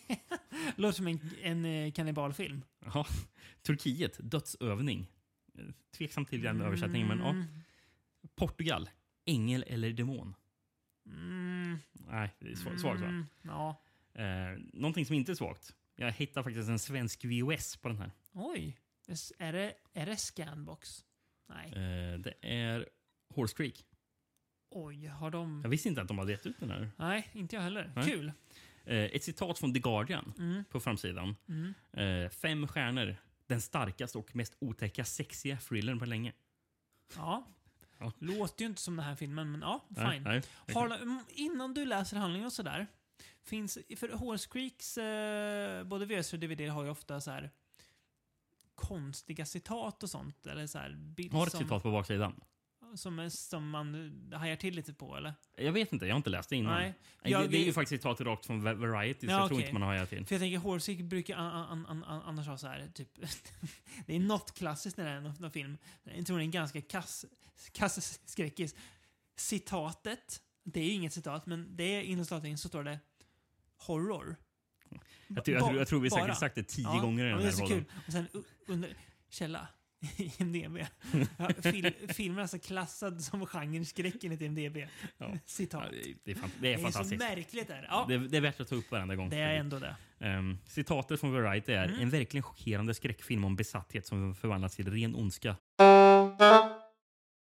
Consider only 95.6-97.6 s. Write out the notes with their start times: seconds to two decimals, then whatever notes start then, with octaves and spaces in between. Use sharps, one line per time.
95.80 G3
96.41 G#3
96.51 A3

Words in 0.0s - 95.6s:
Låter som en, en eh, kannibalfilm. Ja. Turkiet, dödsövning. Eh, Tveksam till den översättningen, men ja. Mm. Portugal, ängel eller demon. Mm. Nej, det är svag- svagt va? Mm. Ja. Eh, någonting som inte är svagt. Jag hittade faktiskt en svensk VOS på den här. Oj. Är det, är det Scanbox? Nej. Eh, det är Horse Creek. Oj, har de... Jag visste inte att de hade gett ut den här. Nej, inte jag heller. Nej. Kul. Eh, ett citat från The Guardian Mm. på framsidan. Mm. Eh, fem stjärnor. Den starkaste och mest otäcka sexiga thrillern på länge. Ja. Ja. Låter ju inte som den här filmen, men ja, Nej, fine. nej. Har, mm, innan du läser handlingen och sådär. Finns, för Horse Creeks, eh, både VS och DVD har ju ofta så här konstiga citat och sånt. Eller så här, bild Har ett som, citat på baksidan. Som, som man hajar till lite på, eller? Jag vet inte, jag har inte läst det innan. Nej. Jag- det, det är ju faktiskt citat rakt från Va- Variety, så Ja, jag tror okej. inte man har hajat till. För jag tänker, Creek brukar an, an, an, an, annars ha så här, typ... det är något klassiskt när det är någon, någon film. Jag tror det är en ganska kass, kass skräckis. Citatet, det är ju inget citat, men det är inom statningen så står det horror. Jag, tror- jag, tror- jag tror vi Bara. säkert sagt det tio Ja, gånger i den här podden. Och sen under källa. IMDB. Ja, fil, filmen är alltså klassad som genren skräck enligt IMDB. Ja. Citat. Ja, det, det är, fan, det det är är så märkligt där. Ja, Det, det är värt att ta upp varenda gång. det är ändå det. Ehm, citatet från Variety är Mm. en verkligen chockerande skräckfilm om besatthet som förvandlas till ren ondska.